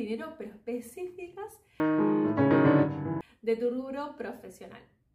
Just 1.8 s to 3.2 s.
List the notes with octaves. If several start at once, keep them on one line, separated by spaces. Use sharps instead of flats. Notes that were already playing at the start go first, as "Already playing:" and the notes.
Already playing: D#3 D#4
F3 G#3
A2
C#3 C#4
D#3 F#3 D#4
D3 D4
G2
E3